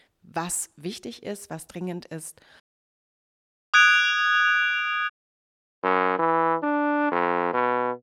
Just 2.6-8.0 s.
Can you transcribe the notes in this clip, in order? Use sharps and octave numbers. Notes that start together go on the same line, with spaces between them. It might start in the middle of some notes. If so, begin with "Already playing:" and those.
D#6 F#6 G#6 D7 F7
F#2
E3
D4
F2
B2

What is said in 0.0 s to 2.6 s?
was wichtig ist, was dringend ist